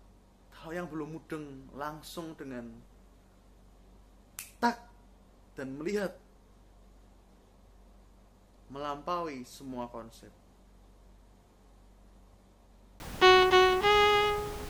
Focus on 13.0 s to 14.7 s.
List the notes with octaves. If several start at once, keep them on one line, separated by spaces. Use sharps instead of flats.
F#4
F#4
G#4